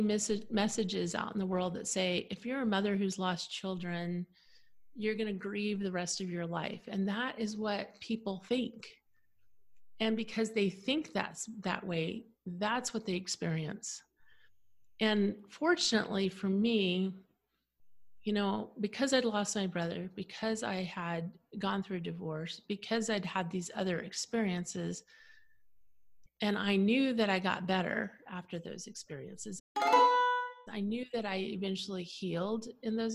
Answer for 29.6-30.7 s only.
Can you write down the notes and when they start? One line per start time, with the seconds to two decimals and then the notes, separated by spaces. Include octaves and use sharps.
29.76 G#4
29.82 F5
29.87 A4
29.93 B4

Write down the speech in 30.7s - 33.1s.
I knew that I eventually healed in those